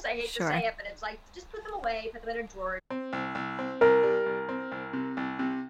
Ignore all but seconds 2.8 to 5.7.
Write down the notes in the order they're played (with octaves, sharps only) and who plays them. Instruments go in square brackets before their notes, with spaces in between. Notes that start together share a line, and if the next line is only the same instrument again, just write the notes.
[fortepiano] C4
C2
C2
C4
[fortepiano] C2 [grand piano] A#4
[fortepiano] G3
C2
C4
C2
C3
C2
C3